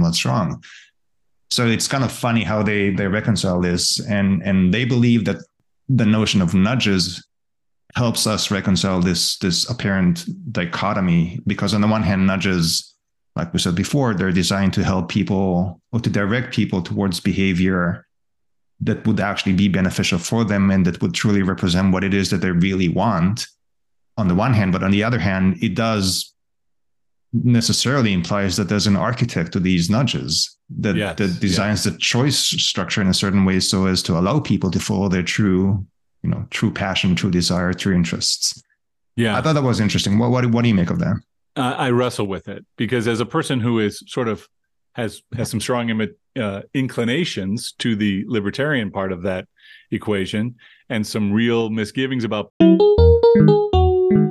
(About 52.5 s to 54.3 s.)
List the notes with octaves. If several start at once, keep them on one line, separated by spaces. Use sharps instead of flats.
F#3 E4
G#4
E2 A#4
A#4
D#3 G#3
G#4
E2 F#4
D#3 G#3